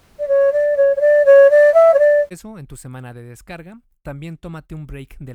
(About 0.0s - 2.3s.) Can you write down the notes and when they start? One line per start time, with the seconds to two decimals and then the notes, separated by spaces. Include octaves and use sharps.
0.19 D5
0.28 C#5
0.53 D5
0.77 C#5
0.96 C#5
1.01 D5
1.26 C#5
1.51 D5
1.74 E5
1.94 C#5
1.99 D5